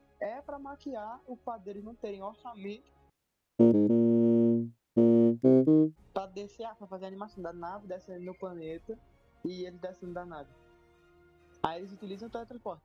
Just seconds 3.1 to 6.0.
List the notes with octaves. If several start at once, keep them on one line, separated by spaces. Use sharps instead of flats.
A#2
G#2
A#2
A#2
C3
D#3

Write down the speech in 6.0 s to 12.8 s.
pra descer, pra fazer a animação da nave descendo no planeta e eles descendo da nave. Aí eles utilizam o teletransporte.